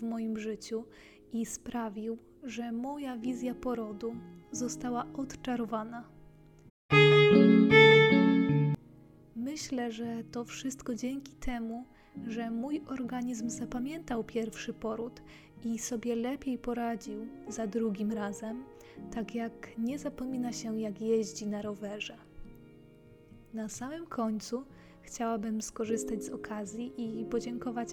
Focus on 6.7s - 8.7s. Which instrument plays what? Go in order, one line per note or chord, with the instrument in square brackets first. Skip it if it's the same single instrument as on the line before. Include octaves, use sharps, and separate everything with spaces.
[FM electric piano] D3 [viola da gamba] G#4
[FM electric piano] F#3 A3 C#4
[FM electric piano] D3 [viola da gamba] A4
[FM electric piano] F#3 A3 C#4
D3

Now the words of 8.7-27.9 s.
Myślę, że to wszystko dzięki temu, że mój organizm zapamiętał pierwszy poród i sobie lepiej poradził za drugim razem, tak jak nie zapomina się, jak jeździ na rowerze. Na samym końcu chciałabym skorzystać z okazji i podziękować